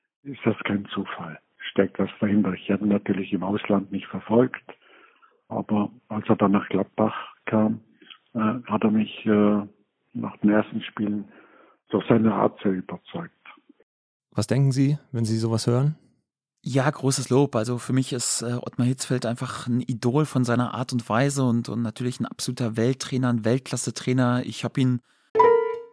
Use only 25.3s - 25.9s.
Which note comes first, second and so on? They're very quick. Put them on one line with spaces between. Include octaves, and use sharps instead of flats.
A4 B5 A#4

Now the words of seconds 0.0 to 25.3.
ist das kein Zufall steckt was dahinter. Ich habe ihn natürlich im Ausland nicht verfolgt, aber als er dann nach Gladbach kam, äh, hat er mich äh, nach den ersten Spielen durch seine Art sehr überzeugt. Was denken Sie, wenn Sie sowas hören? Ja, großes Lob. Also für mich ist äh, Ottmar Hitzfeld einfach ein Idol von seiner Art und Weise und, und natürlich ein absoluter Welttrainer, ein Weltklasse-Trainer. Ich habe ihn